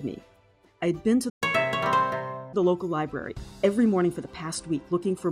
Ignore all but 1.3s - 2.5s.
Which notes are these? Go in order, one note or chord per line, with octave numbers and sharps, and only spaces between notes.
C#5
C3 E5
C#5
G3 C4
C5
C3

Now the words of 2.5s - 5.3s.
the local library every morning for the past week looking for